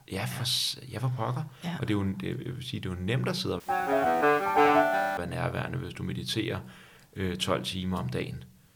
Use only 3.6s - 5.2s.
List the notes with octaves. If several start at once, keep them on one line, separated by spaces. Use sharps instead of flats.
F#3 G5
F#5
C#3 E5
E2 F#5
D3
G3
A5
D3 G5
F#5
D4 E5
G3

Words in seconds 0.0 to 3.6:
Ja, for, ja, for pokker. Ja. Og det er, jo, det, jeg vil sige, det er jo nemt at sidde og